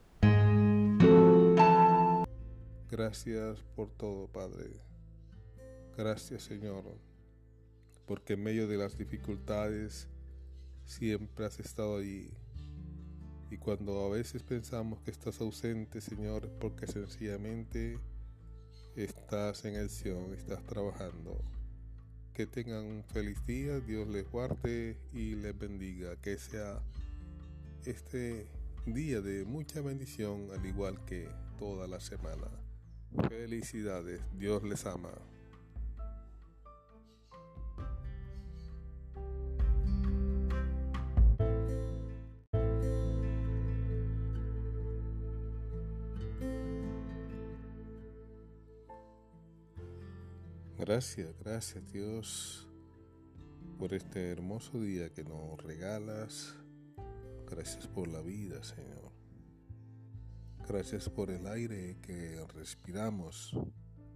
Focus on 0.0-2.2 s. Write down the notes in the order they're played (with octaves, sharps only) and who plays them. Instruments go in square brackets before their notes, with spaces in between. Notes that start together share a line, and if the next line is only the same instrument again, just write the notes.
[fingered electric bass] G#2 [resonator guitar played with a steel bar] G#3
[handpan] F3 C4 A4 [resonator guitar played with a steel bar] F#4
[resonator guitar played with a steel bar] E3 A5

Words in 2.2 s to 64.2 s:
gracias por todo, Padre. Gracias, Señor, porque en medio de las dificultades siempre has estado allí. Y cuando a veces pensamos que estás ausente, Señor, porque sencillamente estás en el estás trabajando. Que tengan un feliz día, Dios les guarde y les bendiga. Que sea este día de mucha bendición al igual que toda la semana. Felicidades, Dios les ama. Gracias, gracias Dios por este hermoso día que nos regalas Gracias por la vida, Señor. Gracias por el aire que respiramos.